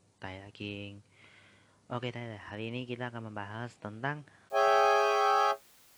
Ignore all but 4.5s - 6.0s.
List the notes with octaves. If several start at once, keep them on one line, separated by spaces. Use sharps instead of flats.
G#4 C#5 E5 G5 G#5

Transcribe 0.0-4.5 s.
Tyler King. Oke Tyler, hari ini kita akan membahas tentang